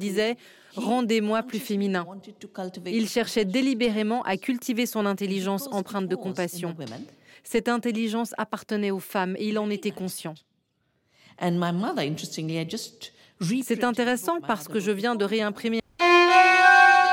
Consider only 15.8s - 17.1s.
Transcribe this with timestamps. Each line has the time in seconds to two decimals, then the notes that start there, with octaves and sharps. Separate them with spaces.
15.99 F4
16.30 F#4
16.63 G5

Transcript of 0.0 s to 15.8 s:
disait⁇ Rendez-moi plus féminin⁇ Il cherchait délibérément à cultiver son intelligence empreinte de compassion. Cette intelligence appartenait aux femmes et il en était conscient. C'est intéressant parce que je viens de réimprimer